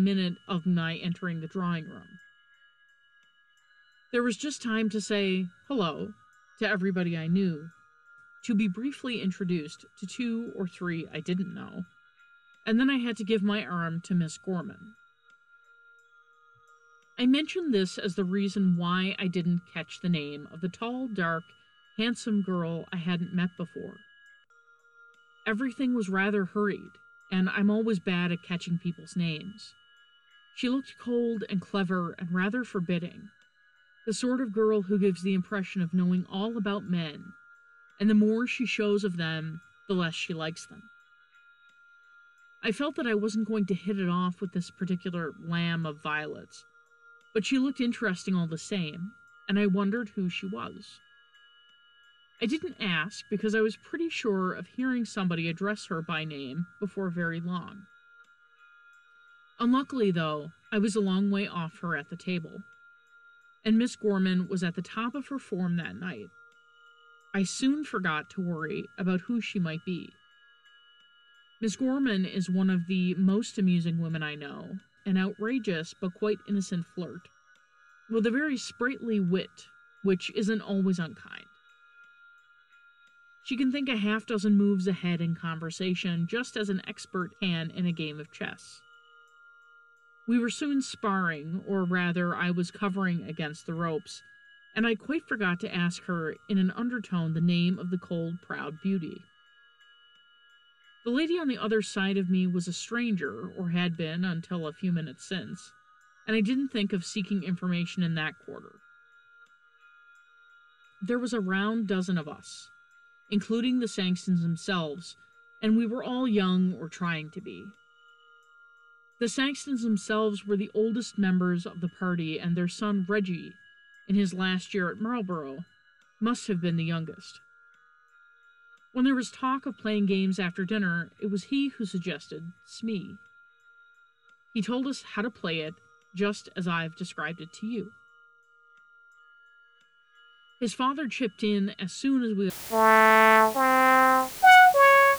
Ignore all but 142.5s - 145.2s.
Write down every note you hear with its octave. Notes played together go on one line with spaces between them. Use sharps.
A3
C4
F#5
C#5